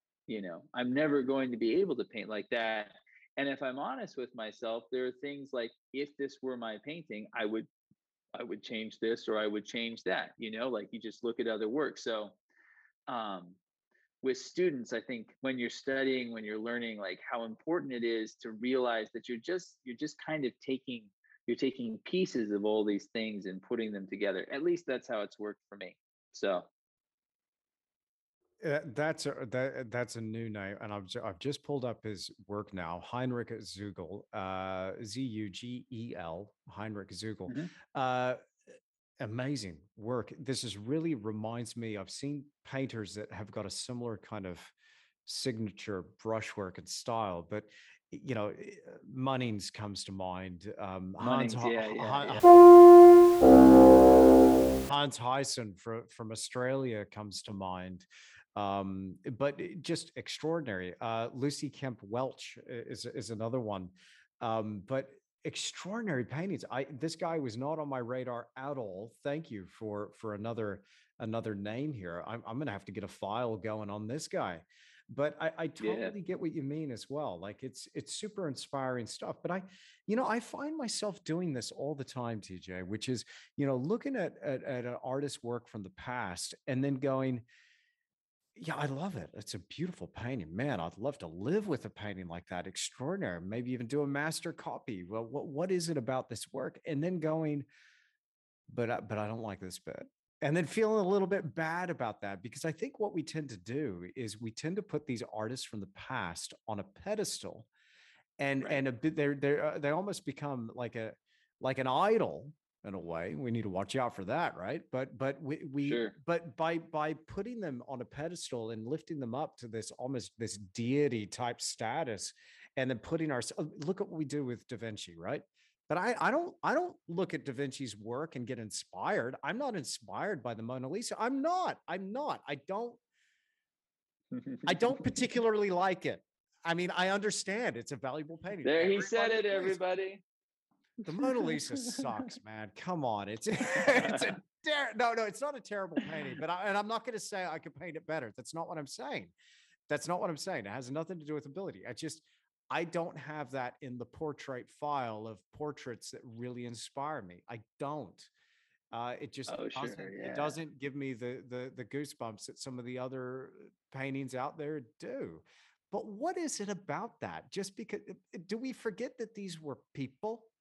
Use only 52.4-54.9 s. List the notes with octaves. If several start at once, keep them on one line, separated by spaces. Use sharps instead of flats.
F4
C2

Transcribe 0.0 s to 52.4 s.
you know? I'm never going to be able to paint like that and if i'm honest with myself there are things like if this were my painting i would i would change this or i would change that you know like you just look at other work. So um with students i think when you're studying when you're learning like how important it is to realize that you're just you're just kind of taking you're taking pieces of all these things and putting them together. At least that's how it's worked for me. So uh, that's a that, that's a new name, and I've I've just pulled up his work now. Heinrich Zugel, uh, Z U G E L, Heinrich Zugel. Mm-hmm. Uh, amazing work. This is really reminds me. I've seen painters that have got a similar kind of signature brushwork and style, but you know, eh, Munnings comes to mind. Um, Hans, yeah, yeah, yeah.